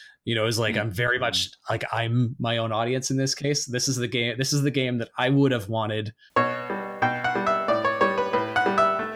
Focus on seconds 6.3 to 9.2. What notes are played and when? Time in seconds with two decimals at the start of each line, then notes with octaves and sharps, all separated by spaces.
6.36 B2 C#5
6.70 G3
7.02 B2 G5
7.24 F#5
7.35 G3
7.47 E5
7.68 A2 D5
7.85 C#5
8.01 G3 C#5
8.18 B4
8.33 A2 B4
8.56 F#5
8.66 G3
8.78 E5
8.99 A3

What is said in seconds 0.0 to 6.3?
You know, it's like I'm very much like I'm my own audience in this case. This is the game. This is the game that I would have wanted